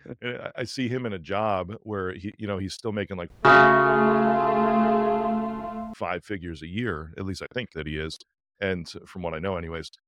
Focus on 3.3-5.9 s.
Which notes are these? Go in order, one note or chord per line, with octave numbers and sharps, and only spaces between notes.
C#3 A3 F4 F#4 G#4 E5